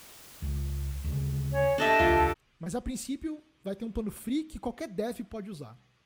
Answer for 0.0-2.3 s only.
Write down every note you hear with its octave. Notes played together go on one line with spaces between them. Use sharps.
C#2
D2 C#3
C#4 C#5
D4 G4 A4 D#5 E5
D#1 C#2 F4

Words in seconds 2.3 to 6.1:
Mas a princípio, vai ter um plano free que qualquer dev pode usar.